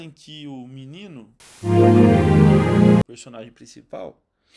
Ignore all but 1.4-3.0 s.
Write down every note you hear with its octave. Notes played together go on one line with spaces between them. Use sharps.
G#2 F3 A#3 F4
F2 D#3 G#3 G4
A#2 F3 G#3 G#4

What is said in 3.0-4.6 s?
personagem principal,